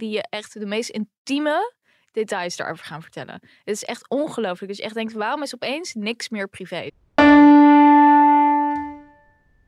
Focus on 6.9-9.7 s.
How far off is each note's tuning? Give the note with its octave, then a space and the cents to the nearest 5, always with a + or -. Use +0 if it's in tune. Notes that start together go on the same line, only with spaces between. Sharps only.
D4 -10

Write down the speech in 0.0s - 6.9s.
die je echt de meest intieme details daarover gaan vertellen. Het is echt ongelooflijk. Dus je echt denkt, waarom is opeens niks meer privé?